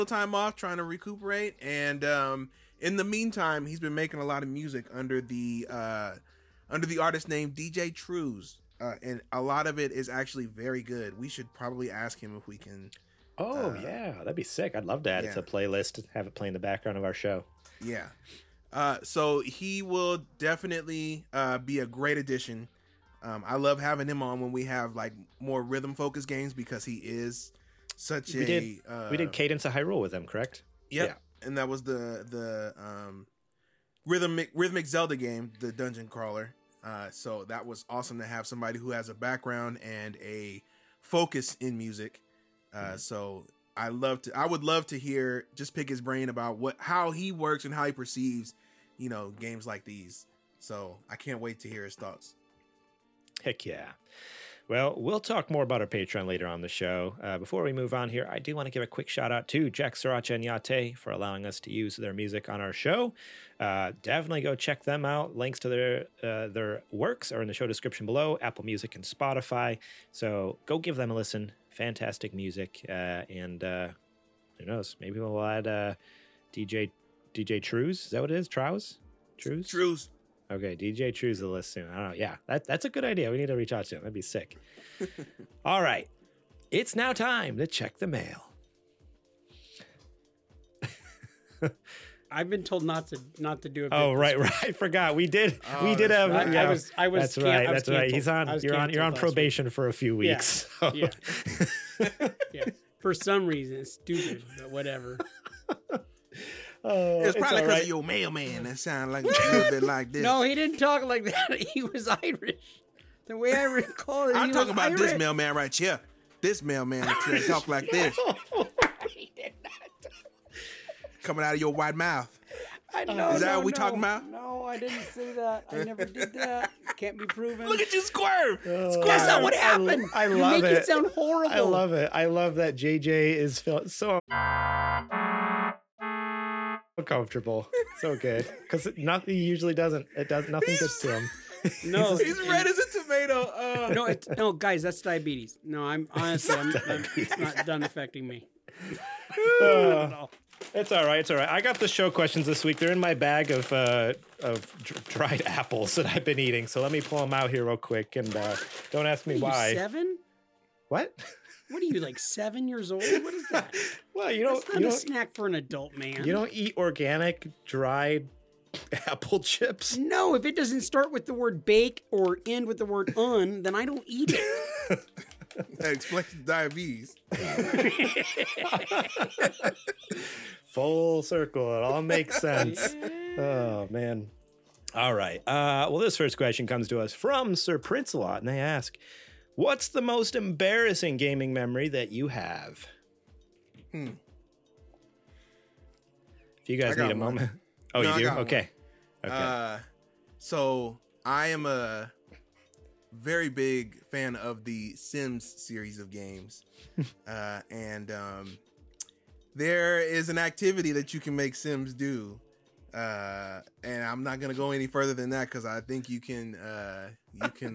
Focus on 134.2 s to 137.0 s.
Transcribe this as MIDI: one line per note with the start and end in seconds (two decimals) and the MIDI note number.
134.30 134.98 39
134.30 134.98 48
134.30 134.98 77
134.30 134.98 83
134.30 134.98 91
135.10 135.69 54
135.10 135.69 55
135.10 135.69 57
135.10 135.69 68
136.00 136.74 57
136.00 136.74 68